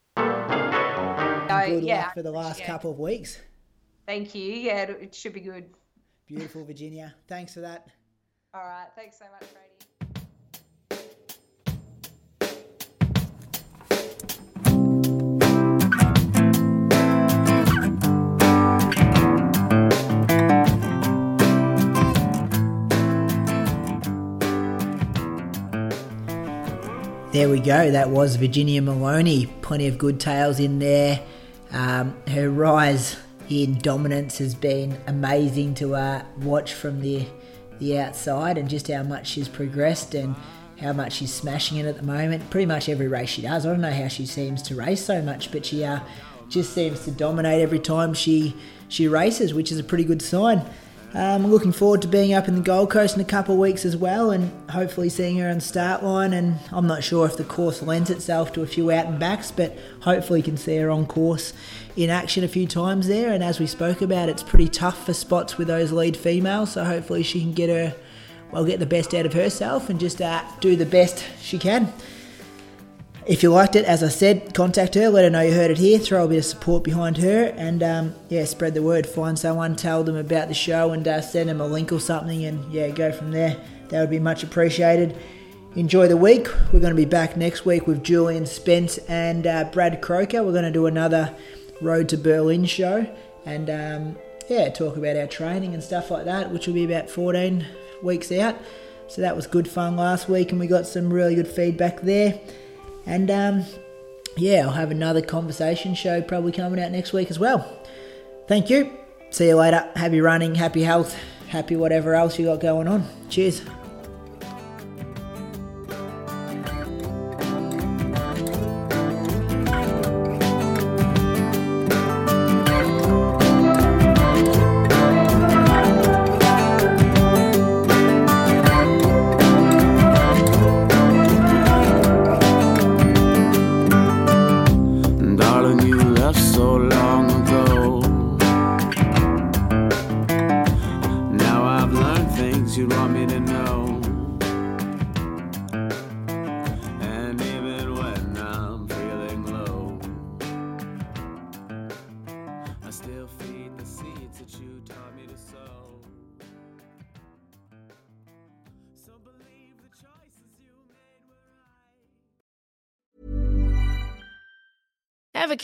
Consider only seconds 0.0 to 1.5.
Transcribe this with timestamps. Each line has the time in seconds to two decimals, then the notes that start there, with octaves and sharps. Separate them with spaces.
0.17 A#2 G3 A3 B3 A4
0.49 G#1 A2 D3 D#3 G#4 F5
0.72 F#4 A4 B4 C#5 D#5
0.97 F#2
1.17 D3 D#3 D#4 G4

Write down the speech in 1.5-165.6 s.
I, Good yeah, luck for the last yeah. couple of weeks. Thank you. Yeah, it, it should be good. Beautiful, Virginia. Thanks for that. All right. Thanks so much, Brady. There we go. That was Virginia Moloney. Plenty of good tales in there. Um, her rise in dominance has been amazing to uh, watch from the the outside, and just how much she's progressed and how much she's smashing it at the moment. Pretty much every race she does. I don't know how she seems to race so much, but she uh, just seems to dominate every time she she races, which is a pretty good sign. Um, I'm looking forward to being up in the Gold Coast in a couple of weeks as well, and hopefully seeing her on the start line. And I'm not sure if the course lends itself to a few out and backs, but hopefully you can see her on course in action a few times there. And as we spoke about, it's pretty tough for spots with those lead females, so hopefully she can get her, well, get the best out of herself and just uh, do the best she can. If you liked it, as I said, contact her, let her know you heard it here, throw a bit of support behind her, and um, yeah, spread the word. Find someone, tell them about the show, and uh, send them a link or something, and yeah, go from there. That would be much appreciated. Enjoy the week. We're going to be back next week with Julian Spence and uh, Brad Croker. We're going to do another Road to Berlin show, and um, yeah, talk about our training and stuff like that, which will be about 14 weeks out. So that was good fun last week, and we got some really good feedback there. And um, yeah, I'll have another conversation show probably coming out next week as well. Thank you. See you later. Happy running, happy health, happy whatever else you got going on. Cheers.